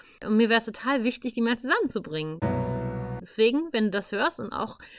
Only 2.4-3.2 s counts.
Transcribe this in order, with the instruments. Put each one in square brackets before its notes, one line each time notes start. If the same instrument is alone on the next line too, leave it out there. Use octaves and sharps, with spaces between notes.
[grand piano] C2 B2 F#3 B3 E4